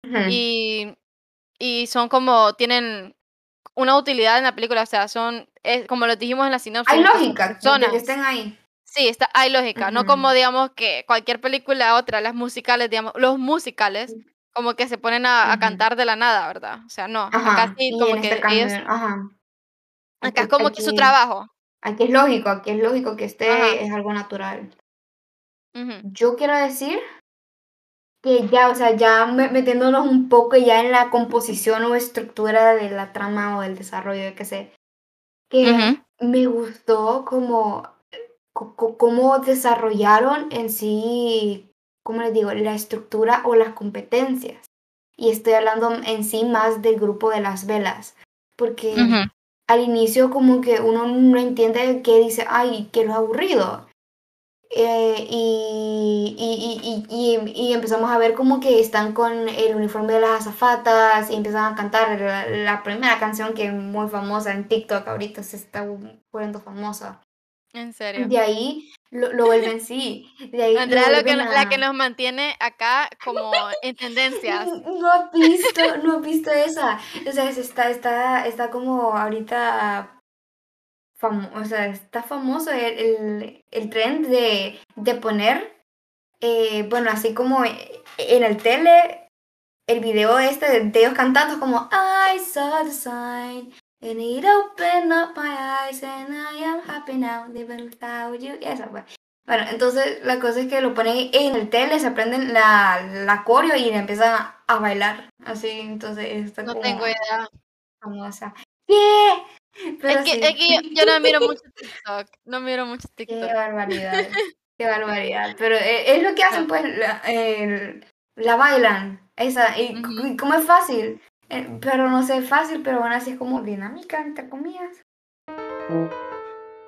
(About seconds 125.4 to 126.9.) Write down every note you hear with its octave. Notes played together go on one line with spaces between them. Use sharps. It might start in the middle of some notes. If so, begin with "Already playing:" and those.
D#4
A4
C5
D#5
E3 D#5
B4
C5
A4